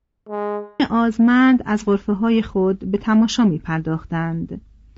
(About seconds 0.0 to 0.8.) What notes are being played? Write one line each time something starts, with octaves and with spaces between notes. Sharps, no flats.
G#3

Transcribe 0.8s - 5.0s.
آزمند از غرفه های خود به تماشا می پرداختند.